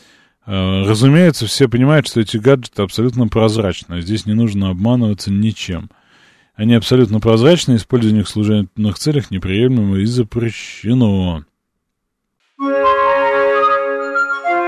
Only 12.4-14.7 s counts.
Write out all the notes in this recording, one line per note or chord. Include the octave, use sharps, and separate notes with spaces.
C#4 G#4 C#5 C#6
C6
A#5
A#5
C#6
D#6
F6
F6
C#6
F4 C5 F5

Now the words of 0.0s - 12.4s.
Э, разумеется, все понимают, что эти гаджеты абсолютно прозрачны. Здесь не нужно обманываться ничем. Они абсолютно прозрачны, использование их в служебных целях неприемлемо и запрещено.